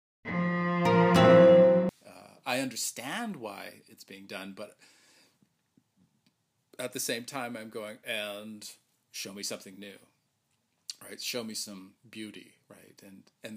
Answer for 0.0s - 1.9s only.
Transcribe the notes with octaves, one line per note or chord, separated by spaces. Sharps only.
F3
A#4
F#3 C4 E4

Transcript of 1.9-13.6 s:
uh, I understand why it's being done, but at the same time, I'm going and show me something new, right? Show me some beauty, right? And and